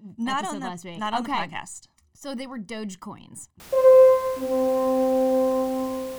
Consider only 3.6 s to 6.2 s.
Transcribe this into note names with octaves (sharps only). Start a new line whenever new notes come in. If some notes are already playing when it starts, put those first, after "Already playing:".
C5
C4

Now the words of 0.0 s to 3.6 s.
not episode on the last week. not on okay. the podcast. So they were Dogecoins.